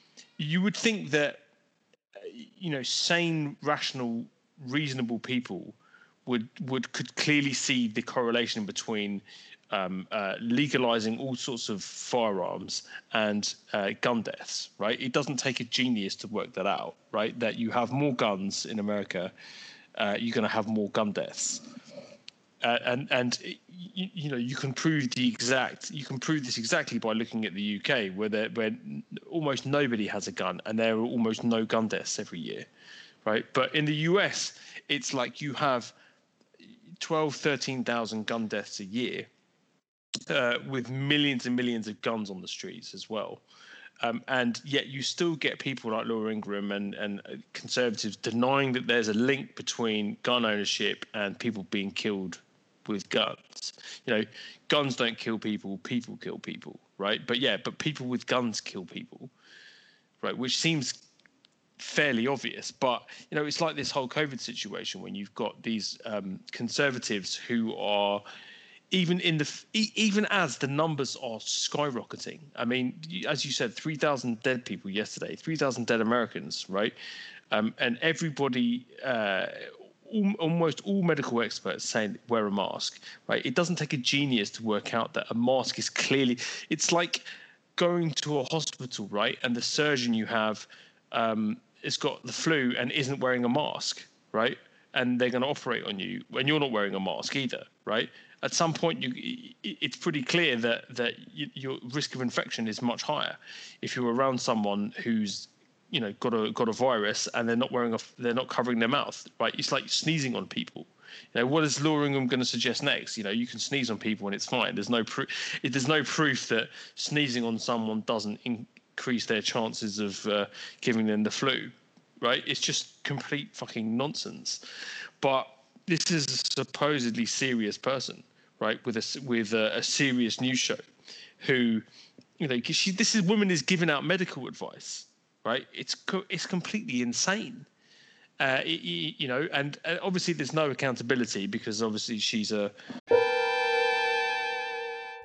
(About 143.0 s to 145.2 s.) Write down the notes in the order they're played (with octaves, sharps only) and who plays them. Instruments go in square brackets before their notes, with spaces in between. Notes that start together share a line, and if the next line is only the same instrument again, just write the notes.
[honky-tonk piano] A#4 B4 [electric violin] G5 A5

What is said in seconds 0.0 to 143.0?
you would think that uh, you know sane, rational, reasonable people would would could clearly see the correlation between um, uh, legalizing all sorts of firearms and uh, gun deaths, right? It doesn't take a genius to work that out, right? That you have more guns in America, uh, you're going to have more gun deaths. Uh, and and you, you, know you can prove the exact you can prove this exactly by looking at the UK where there, where almost nobody has a gun and there are almost no gun deaths every year, right? But in the US, it's like you have 12, 13,000 gun deaths a year uh, with millions and millions of guns on the streets as well. Um, and yet you still get people like Laura Ingraham and, and conservatives denying that there's a link between gun ownership and people being killed with guns. You know, guns don't kill people, people kill people, right? But yeah, but people with guns kill people, right? Which seems fairly obvious. But you know, it's like this whole COVID situation when you've got these um, conservatives who are even in the even as the numbers are skyrocketing. I mean, as you said, three thousand dead people yesterday, three thousand dead Americans, right? Um, and everybody. Uh, almost all medical experts saying wear a mask right it doesn't take a genius to work out that a mask is clearly it's like going to a hospital right and the surgeon you have um, has got the flu and isn't wearing a mask right? And they're going to operate on you when you're not wearing a mask either right? At some point you it's pretty clear that that your risk of infection is much higher. If you're around someone who's you know got a got a virus and they're not wearing a they're not covering their mouth right? It's like sneezing on people. You know what is Laura Ingraham going to suggest next? You know you can sneeze on people and it's fine. There's no proof there's no proof that sneezing on someone doesn't increase their chances of uh, giving them the flu right it's just complete fucking nonsense but this is a supposedly serious person, right, with a with a, a serious news show, who, you know, she this is woman is giving out medical advice, right? It's it's completely insane. Uh, you know, and, obviously there's no accountability because obviously she's a